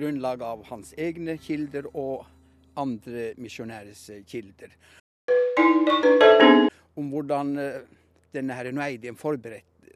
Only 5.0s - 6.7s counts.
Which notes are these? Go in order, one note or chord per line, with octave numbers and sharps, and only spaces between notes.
B4
D#4 E4 D5 G#5 C6
D5 C#6
D4 B4
A4 C5 D5 E5 A5
B3 C4 D4 D#4 G#4 C5